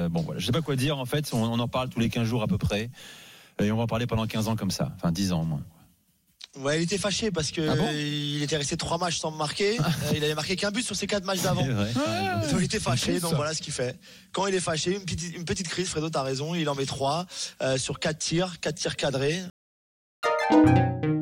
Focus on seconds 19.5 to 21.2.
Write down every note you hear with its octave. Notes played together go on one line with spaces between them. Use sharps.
A#4 D5 D#5 F5 D#6 F6
G5 A5 A6 C7
A3 D#4 B4
F#2 B2 F3 G5 G#5
F#3
D#3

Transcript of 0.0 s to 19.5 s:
Bon, voilà, je sais pas quoi dire. En fait, on, on en parle tous les 15 jours à peu près, et on va en parler pendant 15 ans comme ça, enfin 10 ans au moins. Ouais, il était fâché parce que Ah bon il était resté trois matchs sans marquer. Euh, il avait marqué qu'un but sur ses quatre matchs d'avant. Il était fâché, C'est donc voilà ce qu'il fait. Quand il est fâché, une petite, une petite crise, Fredo, t'as raison, il en met trois euh, sur quatre tirs, quatre tirs cadrés.